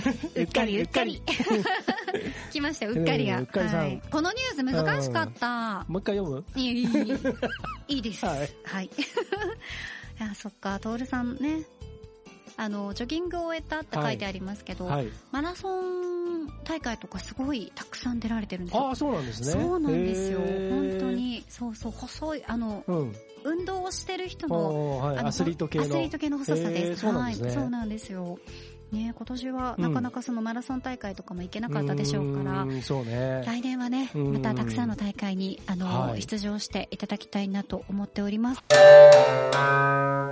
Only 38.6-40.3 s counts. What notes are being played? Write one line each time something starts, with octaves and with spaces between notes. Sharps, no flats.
D3 G4
C3
C#3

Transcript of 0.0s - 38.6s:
うっかりうっかり。来ました、うっかりが。えーうっかりさんはいこのニュース難しかった。もう一回読む？いい、いい、いい。いいです。ははいい。い。や、そっか、トールさんね。あの、ジョギングを終えたって書いてありますけど、はい。マラソン大会とかすごいたくさん出られてるんですよ。ああ、そうなんですね。そうなんですよ。本当。に、そうそう、細い、あの、うん。運動をしてる人の、はい。あのアスリート系の。アスリート系の細さです。はい、そうなんですよ。ね今年はなかなかそのマラソン大会とかも行けなかったでしょうから、ーんそうね。来年はね、うんまたたくさんの大会に、あの、はい出場していただきたいなと思っております。